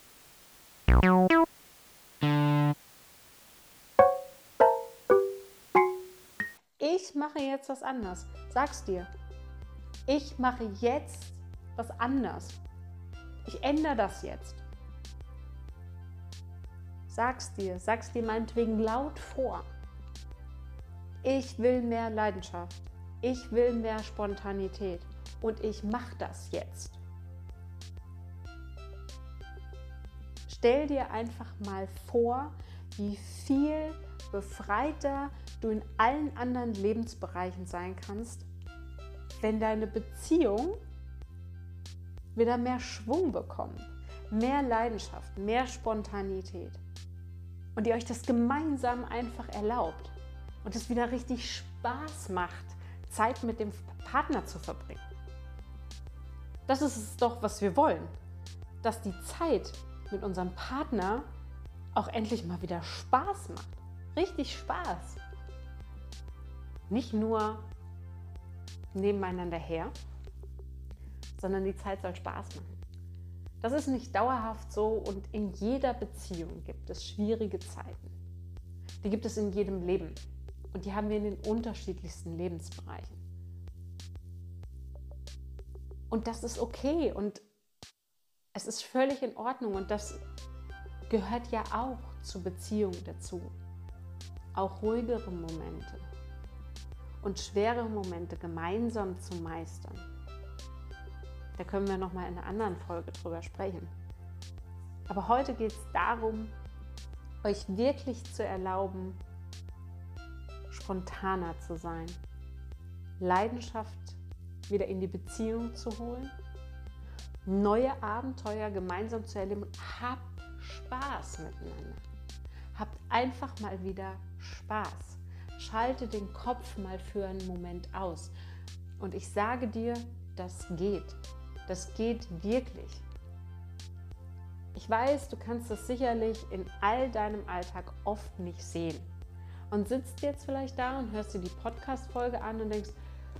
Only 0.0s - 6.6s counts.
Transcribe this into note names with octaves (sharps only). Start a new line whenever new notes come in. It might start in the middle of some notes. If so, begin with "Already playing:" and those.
B1
F#3
E4
D3
C5 C#5 F#5 C#6
A#4 C5 E5 A5 A#5
G4 B4
F#4 G#5 C6 C7 C#7
A#6